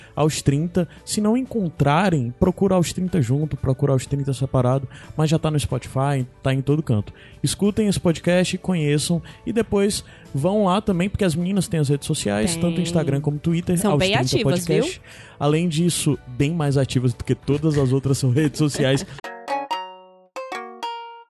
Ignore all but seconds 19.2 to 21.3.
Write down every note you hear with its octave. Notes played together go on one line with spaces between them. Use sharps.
F#3 A#3
D3 C#4 G#5
F#3 A#5
C5
A#3 F#4
A#4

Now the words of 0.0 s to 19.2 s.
aos 30. Se não encontrarem, procura aos 30 junto, procura aos 30 separado, mas já tá no Spotify, tá em todo canto. Escutem esse podcast, conheçam e depois vão lá também, porque as meninas têm as redes sociais, Tem. tanto Instagram como Twitter, São aos bem 30 ativas, podcast. Além disso, bem mais ativas do que todas as outras são redes sociais